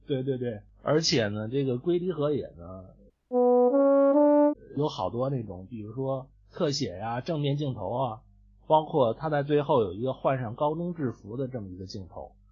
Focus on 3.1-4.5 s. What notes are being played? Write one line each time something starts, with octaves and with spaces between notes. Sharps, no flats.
B3
C#4
D4